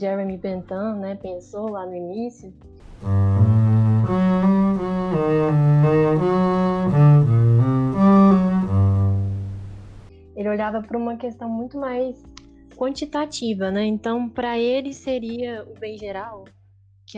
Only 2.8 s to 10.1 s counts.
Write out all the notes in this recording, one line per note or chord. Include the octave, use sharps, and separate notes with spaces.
G2
A2
F#3
G3
F#3
D#3
D3
D#3
F#3
D3
A#2
C3
G3
F#3
G2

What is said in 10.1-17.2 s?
ele olhava para uma questão muito mais quantitativa, né? Então, para ele seria o bem geral, que